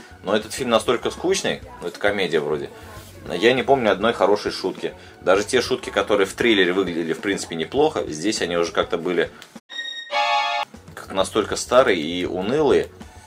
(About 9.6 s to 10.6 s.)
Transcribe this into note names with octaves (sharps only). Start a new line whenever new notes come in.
A#6
D5 F5 G#5 A5 C#6 D#6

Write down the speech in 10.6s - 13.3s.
как настолько старые и унылые,